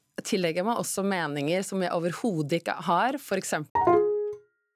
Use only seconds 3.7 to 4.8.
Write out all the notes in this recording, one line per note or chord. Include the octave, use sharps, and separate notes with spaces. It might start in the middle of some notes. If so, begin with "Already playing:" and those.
A#5
F#5
F4
G#4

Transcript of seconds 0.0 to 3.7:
tillegger meg også meninger som jeg overhodet ikke har, f.eks.